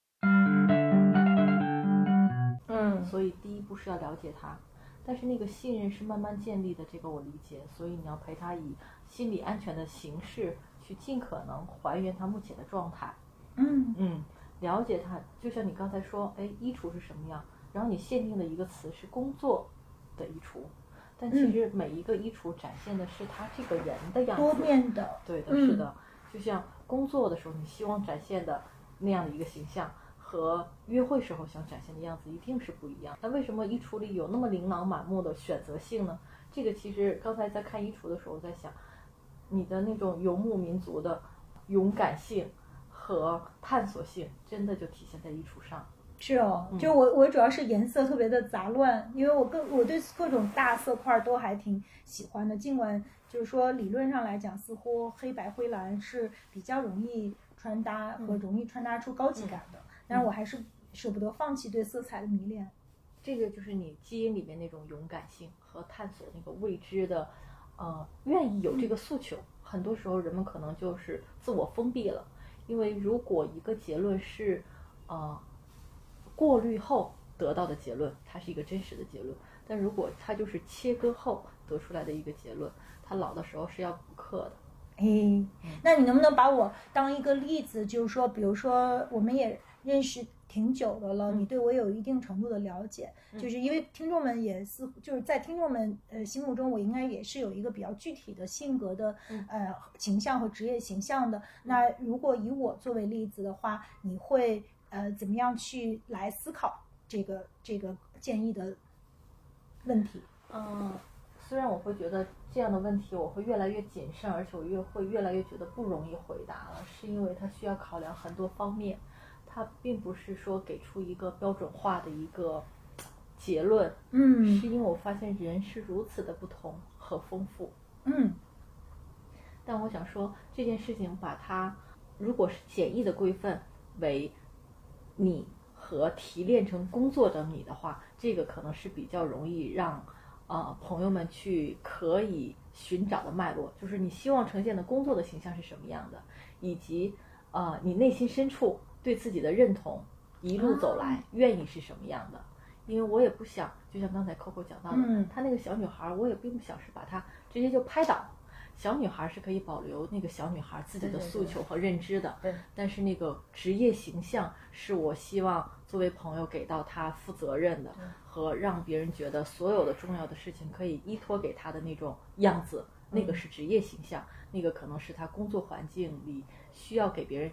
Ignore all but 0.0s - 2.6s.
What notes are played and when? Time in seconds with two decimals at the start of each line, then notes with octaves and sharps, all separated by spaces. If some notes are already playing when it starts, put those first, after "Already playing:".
0.23 G3 F5
0.46 D3
0.69 D3 E5
0.92 G3
1.14 G3 F#5
1.26 F5
1.37 D3 E5
1.48 F5
1.60 D3 G5
1.83 G3
2.06 G3 F#5
2.30 B2